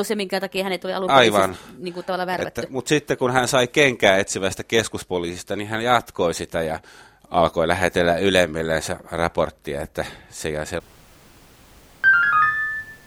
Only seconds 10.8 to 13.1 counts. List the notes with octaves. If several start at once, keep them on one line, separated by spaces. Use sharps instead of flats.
G6
F6
G#6
D#6
A6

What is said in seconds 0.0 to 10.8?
se, minkä takia hänet oli alun aivan, niin kuin tavallaan värvätty? Mutta sitten kun hän sai kenkää etsivästä keskuspoliisista, niin hän jatkoi sitä ja alkoi lähetellä ylemmille raporttia, että se ja se